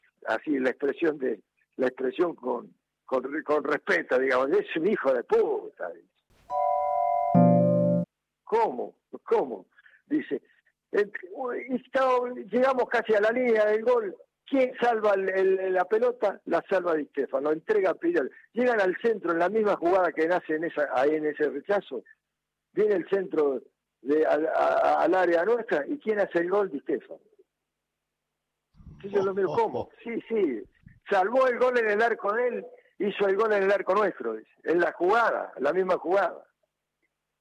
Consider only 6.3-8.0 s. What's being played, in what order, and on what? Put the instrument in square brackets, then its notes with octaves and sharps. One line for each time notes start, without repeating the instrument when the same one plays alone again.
[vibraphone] D5 F#5 B5 [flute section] F5
[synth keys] B2 B3 D4 [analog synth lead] F3 [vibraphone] D5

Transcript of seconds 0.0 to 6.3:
así la expresión de la expresión con, con, con respeto, digamos, es un hijo de puta.